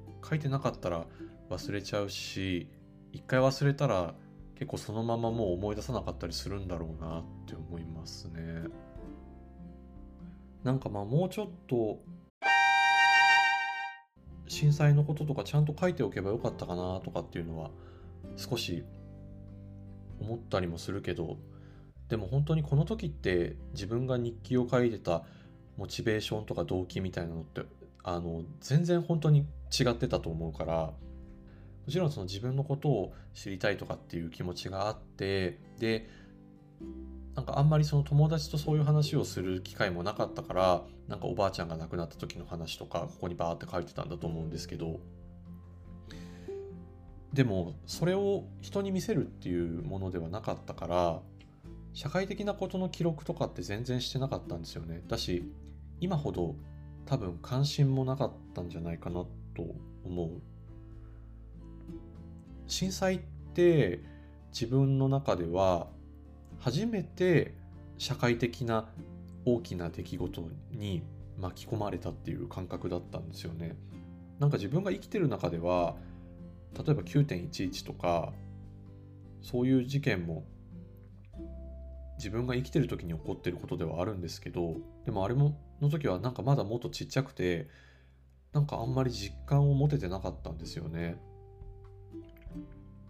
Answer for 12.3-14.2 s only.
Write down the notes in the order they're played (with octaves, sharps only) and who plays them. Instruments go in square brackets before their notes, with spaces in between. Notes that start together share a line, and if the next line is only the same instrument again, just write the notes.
[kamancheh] G5 A#5